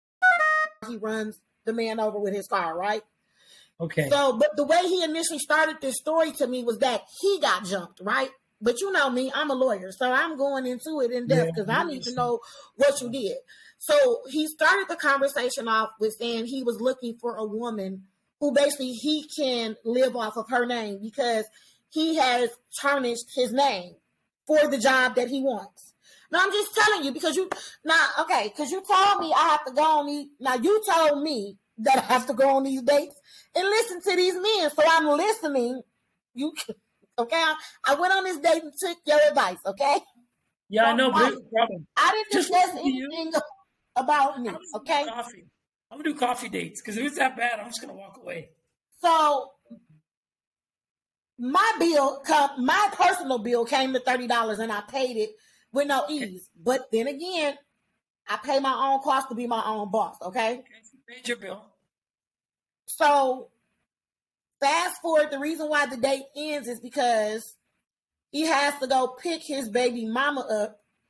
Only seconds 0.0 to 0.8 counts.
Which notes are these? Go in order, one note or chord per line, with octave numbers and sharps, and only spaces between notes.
F#5
F5
D#5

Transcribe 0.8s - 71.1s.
He runs the man over with his car, right? Okay. So, but the way he initially started this story to me was that he got jumped, right? But you know me, I'm a lawyer, so I'm going into it in depth because yeah, I need to know what you did. So he started the conversation off with saying he was looking for a woman who basically he can live off of her name because he has tarnished his name for the job that he wants. Now I'm just telling you because you now okay because you told me I have to go on these. Now you told me that I have to go on these dates and listen to these men. So I'm listening. You okay? I went on this date and took your advice. Okay. Yeah, so I know, I, I didn't just anything you. about me. Okay. I'm gonna do coffee dates because if it's that bad, I'm just gonna walk away. So my bill, come, my personal bill came to thirty dollars, and I paid it with no ease. But then again, I pay my own cost to be my own boss. Okay, Okay, so you paid your bill. So fast forward. The reason why the date ends is because he has to go pick his baby mama up